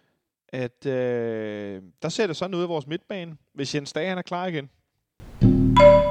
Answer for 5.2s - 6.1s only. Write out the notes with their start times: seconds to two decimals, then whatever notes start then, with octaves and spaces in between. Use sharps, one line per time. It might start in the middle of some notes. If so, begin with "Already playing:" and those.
5.41 D#1 A#2 C4
5.77 D5 B5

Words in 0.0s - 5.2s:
At øh, der ser det sådan ud af vores midtbane. Hvis Jens Dage han er klar igen,